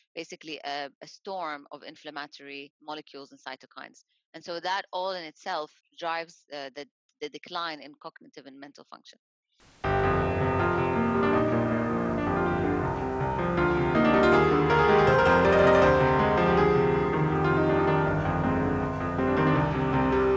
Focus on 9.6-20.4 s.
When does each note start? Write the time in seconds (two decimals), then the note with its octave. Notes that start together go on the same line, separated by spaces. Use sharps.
9.84 G1 G4
10.03 F2
10.22 G1
10.40 C3
10.59 F2 F4
10.78 C3
10.96 A#3
11.15 G3
11.23 D4
11.33 A#1 D#4
11.52 A#2
11.71 A#3
11.90 F3
12.08 G1
12.18 D4
12.27 F2 G4
12.36 F4
12.46 G1 G4
12.64 D3
12.83 C2
13.01 C3
13.20 C2
13.38 F3
13.57 D2 F4
13.77 C3
13.95 A#3 D#4
14.05 D4
14.14 G3 D#4
14.23 F4
14.32 D#2 G#4
14.51 D3
14.70 D#2 A#4
14.79 G#4
14.88 G#3 G4
14.98 G#4
15.07 F1 C5
15.18 A#4
15.25 F2 C5
15.45 G3 D5
15.52 D#5
15.59 D5
15.63 C3 D#5
15.75 D5
15.82 D2 C5
16.00 C3
16.19 G#3
16.37 F3
16.46 G4
16.57 D2 G#4
16.75 C3
16.95 D2
17.13 D#3
17.31 F2 G4
17.44 F4
17.51 C3
17.57 D#4
17.69 G3 D4
17.79 D#4
17.87 D#3 D4
17.97 D#4
18.05 G1 D4
18.25 F2
18.43 G#3 C4
18.62 D3
18.81 G1
19.00 F2
19.18 G3 C4
19.27 D4
19.37 D#3 C4
19.47 D4
19.55 C2
19.74 C3
19.93 C2 C4
20.12 G3